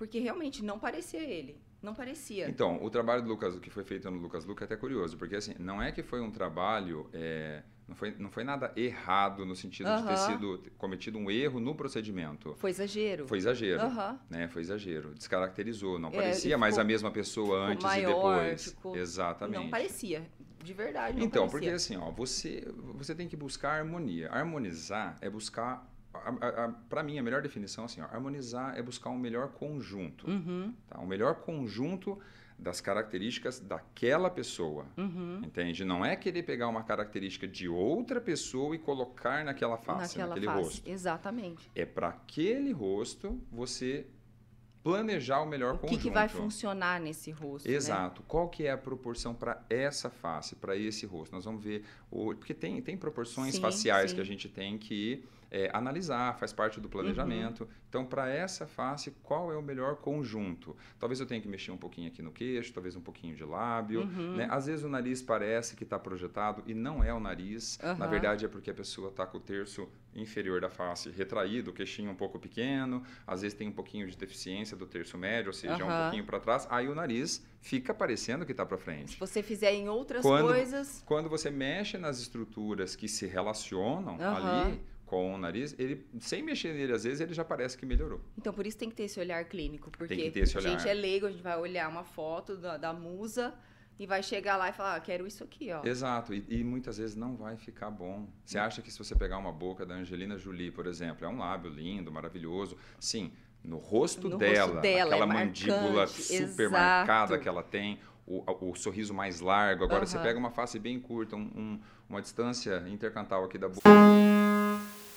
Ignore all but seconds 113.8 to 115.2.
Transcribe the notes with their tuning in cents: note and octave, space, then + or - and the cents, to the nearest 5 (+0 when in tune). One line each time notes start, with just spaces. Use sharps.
G#3 -5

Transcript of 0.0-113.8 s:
porque realmente não parecia ele. Não parecia. Então, o trabalho do Lucas, o que foi feito no Lucas Luco é até curioso, porque assim, não é que foi um trabalho é, não foi, não foi nada errado no sentido de ter sido cometido um erro no procedimento. Foi exagero. Foi exagero. Né? Foi exagero. Descaracterizou. Não é, parecia mais a mesma pessoa antes maior, e depois. Ficou... Exatamente. Não parecia. De verdade. Não então, parecia. porque assim, ó, você, você tem que buscar harmonia. Harmonizar é buscar para mim, a melhor definição assim, ó, harmonizar é buscar um melhor conjunto. Uhum. Tá? Um melhor conjunto das características daquela pessoa. Uhum. Entende? Não é querer pegar uma característica de outra pessoa e colocar naquela face, naquela naquele face. rosto. Exatamente. É para aquele rosto você planejar o melhor o que conjunto. O que vai funcionar nesse rosto? Né? Exato. Né? Qual que é a proporção para essa face, para esse rosto? Nós vamos ver o porque tem tem proporções sim, faciais sim. que a gente tem que é, analisar, faz parte do planejamento. Uhum. Então, para essa face, qual é o melhor conjunto? Talvez eu tenha que mexer um pouquinho aqui no queixo, talvez um pouquinho de lábio. Uhum. Né? Às vezes o nariz parece que está projetado e não é o nariz. Uhum. Na verdade, é porque a pessoa está com o terço inferior da face retraído, o queixinho um pouco pequeno. Às vezes tem um pouquinho de deficiência do terço médio, ou seja, um pouquinho para trás. Aí o nariz fica parecendo que está para frente. Se você fizer em outras quando, coisas... Quando você mexe nas estruturas que se relacionam ali com o nariz, ele sem mexer nele, às vezes ele já parece que melhorou. Então, por isso tem que ter esse olhar clínico, porque tem que ter esse olhar. a gente é leigo, a gente vai olhar uma foto da, da musa e vai chegar lá e falar, ah, quero isso aqui, ó. Exato, e, e, muitas vezes não vai ficar bom. Você acha que se você pegar uma boca da Angelina Jolie, por exemplo, é um lábio lindo, maravilhoso, sim, no rosto, no dela, rosto dela, aquela é mandíbula super Exato. marcada que ela tem, o, o, sorriso mais largo. Agora, uhum. você pega uma face bem curta, um, um, uma distância intercantal aqui da boca.